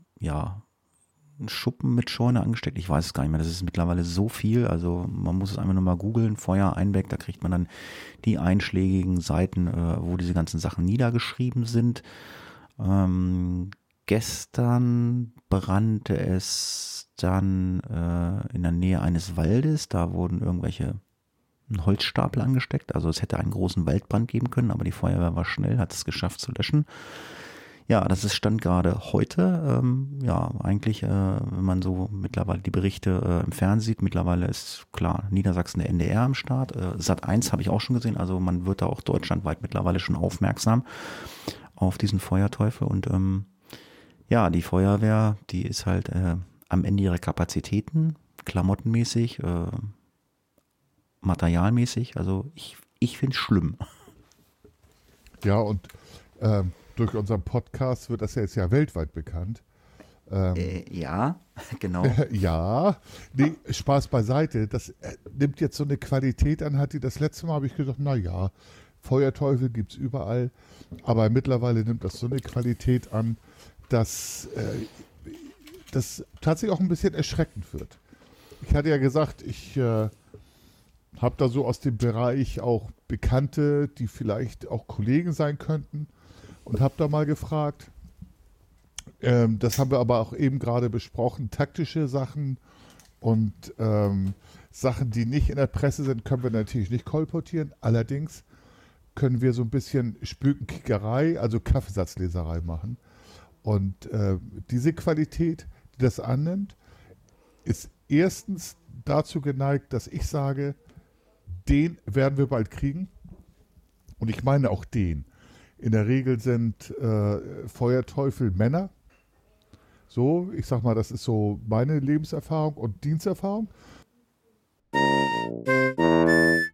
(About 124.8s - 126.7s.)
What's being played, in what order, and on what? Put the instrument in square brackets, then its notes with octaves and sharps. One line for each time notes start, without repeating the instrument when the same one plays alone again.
[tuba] C#2 [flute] A#5
[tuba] A#1
[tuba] C3 [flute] C5
[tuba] E2 [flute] A#5
[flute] A6